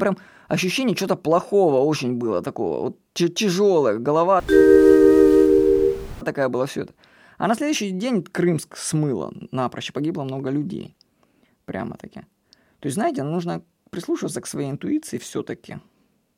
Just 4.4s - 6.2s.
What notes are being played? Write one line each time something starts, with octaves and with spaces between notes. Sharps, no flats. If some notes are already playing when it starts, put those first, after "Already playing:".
D#4 G4 A#4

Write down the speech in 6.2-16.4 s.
такая была, все это. А на следующий день Крымск смыло напрочь, погибло много людей. Прямо-таки. То есть, знаете, нужно прислушиваться к своей интуиции все-таки.